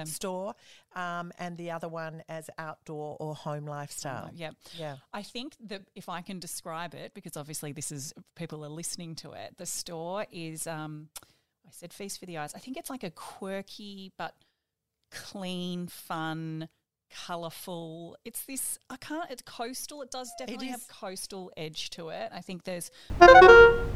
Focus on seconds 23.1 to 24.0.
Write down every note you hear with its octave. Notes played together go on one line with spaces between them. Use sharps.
F4
C5
F#5
F#4
A#4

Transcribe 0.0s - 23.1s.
store, um, and the other one as outdoor or home lifestyle. Yeah. Yeah. I think that if I can describe it, because obviously this is people are listening to it, the store is um I said feast for the eyes. I think it's like a quirky but clean, fun, colourful. It's this I can't it's coastal. It does definitely is. have coastal edge to it. I think there's